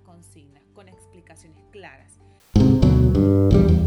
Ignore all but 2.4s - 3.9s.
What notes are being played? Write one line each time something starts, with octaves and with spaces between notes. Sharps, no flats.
G#2 C3
D2 B2 F#3
G2
A#1 E2 G3
E2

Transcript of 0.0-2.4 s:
consignas con explicaciones claras